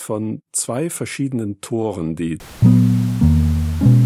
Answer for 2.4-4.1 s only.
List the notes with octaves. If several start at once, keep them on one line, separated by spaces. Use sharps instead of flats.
A#2 F#3 B3
E2 D#3 A#3
B2 G#3 C#4